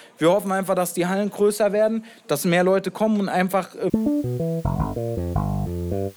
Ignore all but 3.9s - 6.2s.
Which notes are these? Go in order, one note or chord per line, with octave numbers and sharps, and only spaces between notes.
A3
D4
B2
E3
F1
G1
A#2
F2
G1
F2
G2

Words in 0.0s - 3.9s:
Wir hoffen einfach, dass die Hallen größer werden, dass mehr Leute kommen und einfach äh,